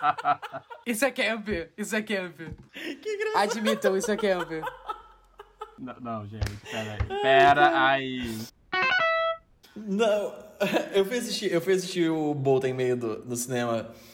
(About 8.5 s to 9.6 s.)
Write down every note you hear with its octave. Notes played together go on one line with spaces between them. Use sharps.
F#4
C5
F#5
E5